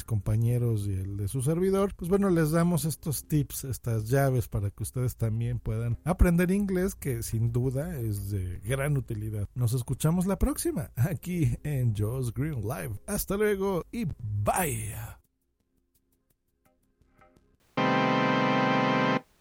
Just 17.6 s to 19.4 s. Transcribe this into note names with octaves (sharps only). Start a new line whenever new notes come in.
C3 D#3 G3 A3 B3 C4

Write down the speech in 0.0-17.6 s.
compañeros y el de su servidor, pues bueno, les damos estos tips, estas llaves para que ustedes también puedan aprender inglés, que sin duda es de gran utilidad. Nos escuchamos la próxima aquí en Joe's Green Live. Hasta luego y bye.